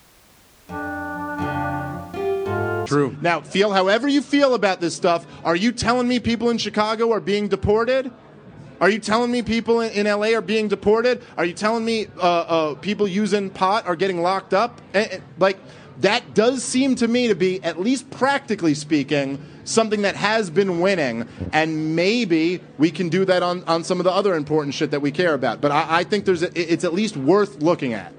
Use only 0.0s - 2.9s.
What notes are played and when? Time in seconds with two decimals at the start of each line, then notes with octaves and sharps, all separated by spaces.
0.69 F2 D4
1.38 F2 C#3 F4
2.14 F4 G4
2.46 G#2 F4 F#4 A4